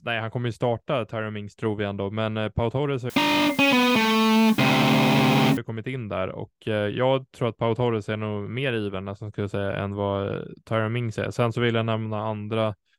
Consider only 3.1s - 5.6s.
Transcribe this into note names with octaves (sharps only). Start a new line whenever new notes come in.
D4 A#5
C#4
B3
A3
D2 C3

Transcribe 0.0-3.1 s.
Nej, han kommer ju starta Tyron Mings tror vi ändå, men eh, Pau Torres har